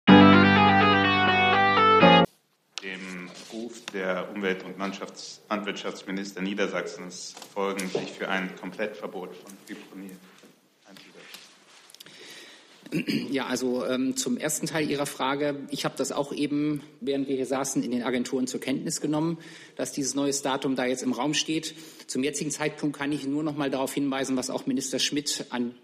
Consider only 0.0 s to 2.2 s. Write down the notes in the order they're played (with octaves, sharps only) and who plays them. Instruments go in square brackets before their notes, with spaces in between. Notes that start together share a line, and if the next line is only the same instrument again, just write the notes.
[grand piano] G2 D3 G3 B3 [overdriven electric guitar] G#4
[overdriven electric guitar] E4
F4
G4
G#4
G4
G#4
G4
F#4
F#4
G4
A4
[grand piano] F3 A#3 C#4 [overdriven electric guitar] G#4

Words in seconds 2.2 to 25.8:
dem Ruf der Umwelt- und Landwirtschaftsminister Niedersachsens folgen, sich für ein Komplettverbot von Fipronil Ja, also ähm, zum ersten Teil Ihrer Frage. Ich habe das auch eben, während wir hier saßen, in den Agenturen zur Kenntnis genommen, dass dieses neue Datum da jetzt im Raum steht. Zum jetzigen Zeitpunkt kann ich nur noch mal darauf hinweisen, was auch Minister Schmidt an